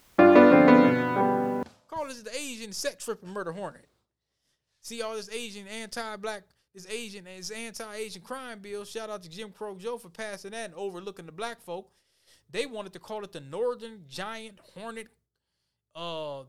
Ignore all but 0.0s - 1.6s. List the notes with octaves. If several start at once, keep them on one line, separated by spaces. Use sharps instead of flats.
G2 D4 F4
B3 D4
D3 F3 B3 C4
B3
B2
G3 B3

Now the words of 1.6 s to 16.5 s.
Call this the Asian set tripping murder hornet. See all this Asian anti-black, this Asian, this anti-Asian crime bill. Shout out to Jim Crow Joe for passing that and overlooking the black folk. They wanted to call it the Northern Giant Hornet. Uh,